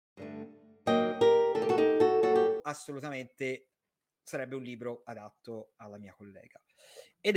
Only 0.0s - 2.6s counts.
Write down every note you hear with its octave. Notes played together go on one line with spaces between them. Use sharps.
G2 D3 A3
G2 D#3 F#3 A#3 D#5 G5
G4 A#4
C3 D#3 A3 A4
G4
F#4 A4
D#4 G4
F#4 A4
G2 F#3 A#3 F#4 A4
G4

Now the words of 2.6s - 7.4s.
assolutamente sarebbe un libro adatto alla mia collega. Ed